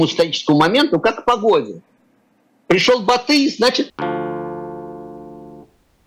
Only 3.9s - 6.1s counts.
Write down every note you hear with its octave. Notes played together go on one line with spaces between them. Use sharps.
D2 F3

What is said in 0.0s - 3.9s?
историческому моменту, как к погоде. Пришел Батый, значит,